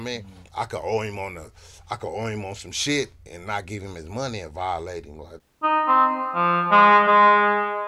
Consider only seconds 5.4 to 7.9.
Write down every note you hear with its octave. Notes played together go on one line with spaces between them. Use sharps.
D#4
C4
F3
G#3
G#3